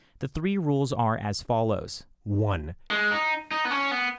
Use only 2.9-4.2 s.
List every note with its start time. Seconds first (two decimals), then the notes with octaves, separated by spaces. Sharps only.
2.91 G#3
3.11 D#4
3.51 D#4
3.65 B3
3.71 C#4
3.91 B3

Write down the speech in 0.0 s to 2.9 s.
The three rules are as follows 1.